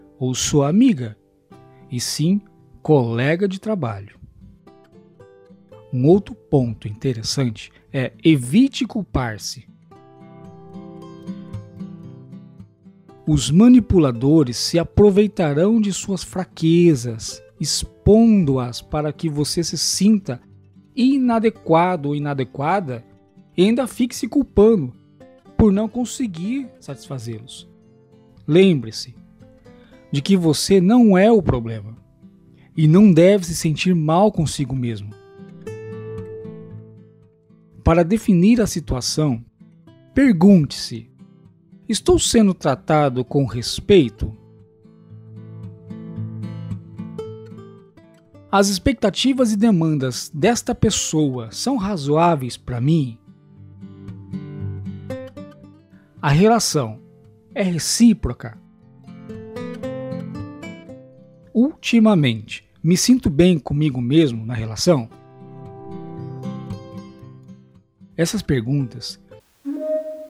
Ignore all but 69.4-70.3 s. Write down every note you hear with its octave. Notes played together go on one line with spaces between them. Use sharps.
C#4
D#4
D#5